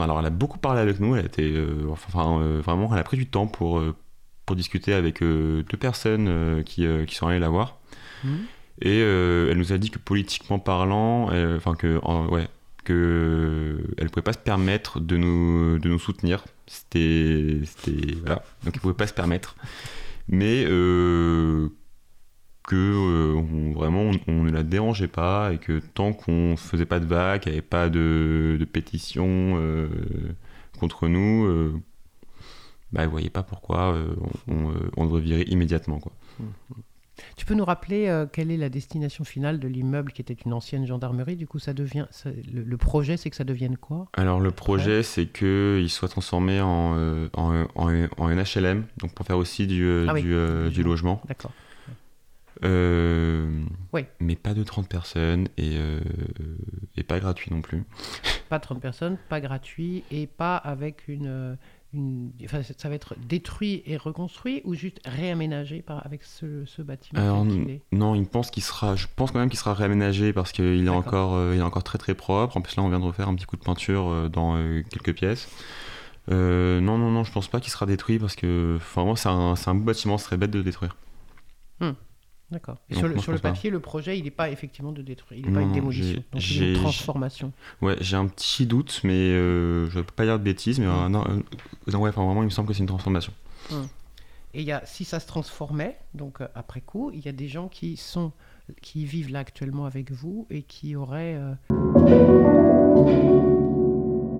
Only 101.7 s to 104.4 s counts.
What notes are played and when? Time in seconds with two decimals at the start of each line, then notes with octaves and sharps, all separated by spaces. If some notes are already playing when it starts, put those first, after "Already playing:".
Already playing: E1 D2 C#3
101.95 F#1 E2 B2 F#3 C#5
102.12 B4
102.28 F#4
102.44 D4
102.57 E4
102.69 B3
102.81 D4
102.95 D2 C#3 F#3 D4
103.11 E4
103.28 F#4
103.44 F#4